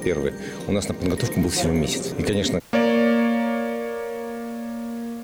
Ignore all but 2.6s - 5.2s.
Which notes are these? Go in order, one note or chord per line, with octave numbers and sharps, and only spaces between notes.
A#3 C#5 D5